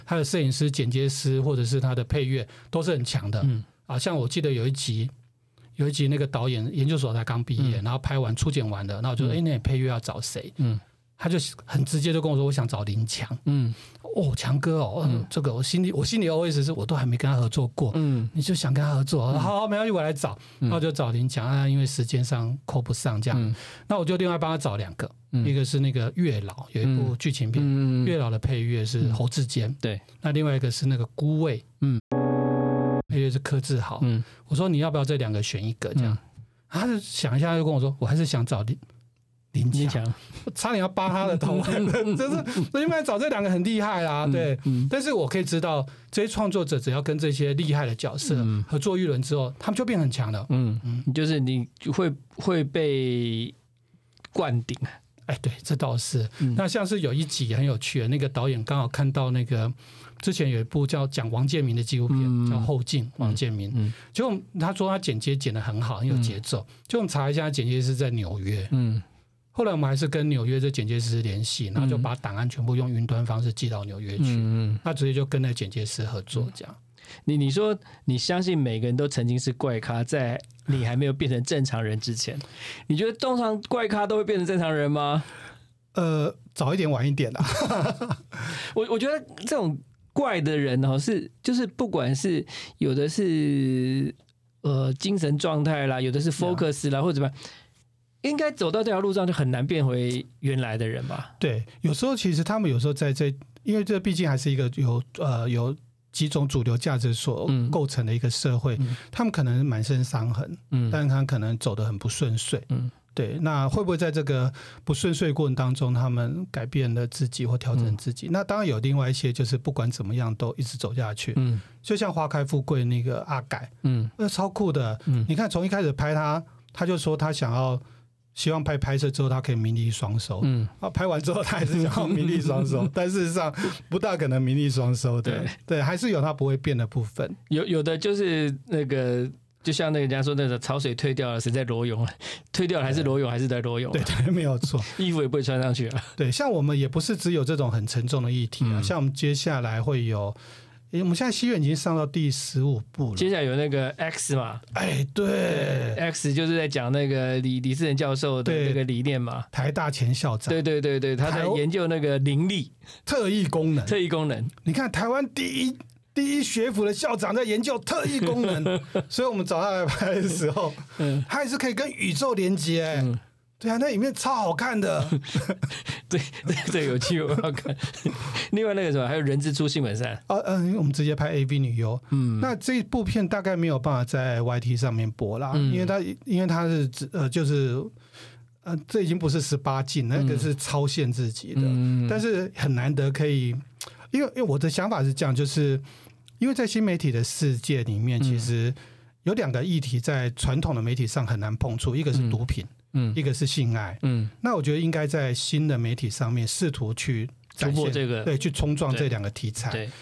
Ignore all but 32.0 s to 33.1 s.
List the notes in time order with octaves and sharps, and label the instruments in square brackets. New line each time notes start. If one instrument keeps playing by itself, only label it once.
[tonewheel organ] C3 B3 D4 G#4 C#5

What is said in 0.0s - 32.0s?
他的摄影师、剪接师，或者是他的配乐，都是很强的。嗯。啊，像我记得有一集，有一集那个导演研究所才刚毕业，然后拍完初剪完的，然后我就说，哎、那你配乐要找谁？嗯。他就很直接就跟我说，我想找林强。嗯。哦，强哥哦，嗯，这个我心里我心里 always 是我都还没跟他合作过。嗯。你就想跟他合作，好好，没关系，我来找，然后就找林强啊，因为时间上扣不上这样，嗯。那我就另外帮他找两个，嗯。一个是那个月老，有一部剧情片，嗯月老的配乐是侯志坚，对，那另外一个是那个孤味，嗯。